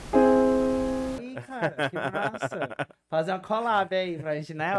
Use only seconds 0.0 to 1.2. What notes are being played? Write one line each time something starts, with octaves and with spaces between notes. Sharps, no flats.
C4 E4 G#4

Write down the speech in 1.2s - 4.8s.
aí, cara, que massa. Fazer uma collab aí pra gente, né?